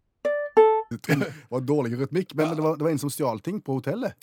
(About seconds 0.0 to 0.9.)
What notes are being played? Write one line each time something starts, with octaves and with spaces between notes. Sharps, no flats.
D5
A4